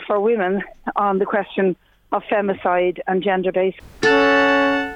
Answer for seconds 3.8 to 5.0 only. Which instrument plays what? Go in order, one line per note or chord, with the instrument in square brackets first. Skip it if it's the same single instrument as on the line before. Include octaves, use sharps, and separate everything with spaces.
[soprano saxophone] C#4 [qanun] A4 [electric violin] F#5 A5